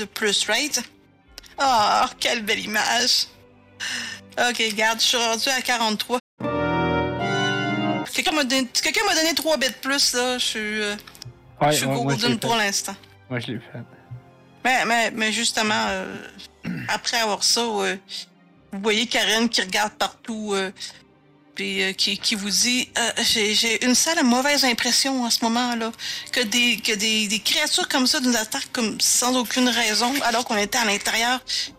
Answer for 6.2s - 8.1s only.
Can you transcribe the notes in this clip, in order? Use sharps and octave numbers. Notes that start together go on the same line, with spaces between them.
B1 E2 F#3 D4 A#4
D3 G3 F4 F5 F#5 B5
F#3 G#3 D#4